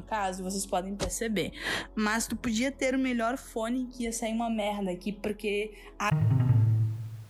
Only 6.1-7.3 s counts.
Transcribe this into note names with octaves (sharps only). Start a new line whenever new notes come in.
D#3
A2
C3
B2
A2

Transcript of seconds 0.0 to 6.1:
caso, vocês podem perceber. Mas tu podia ter o melhor fone que ia sair uma merda aqui, porque a